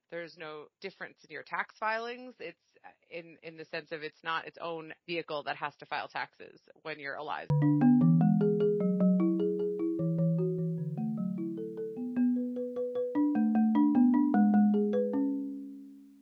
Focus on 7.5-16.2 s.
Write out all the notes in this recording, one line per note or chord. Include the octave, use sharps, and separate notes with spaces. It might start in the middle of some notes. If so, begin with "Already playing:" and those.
Already playing: D3
D4
B3
E3
G#3
G#4
G#4
F#3
F#3
E4
G#4
G#4
E4
E3
E3
F#4
E3
D3
A3
F#3
E4
A4
A4
B3
B3
B4
B4
B4
B4
D4
A3
A3
D4
B3
D4
G#3
G#3
G#4
B4
C#4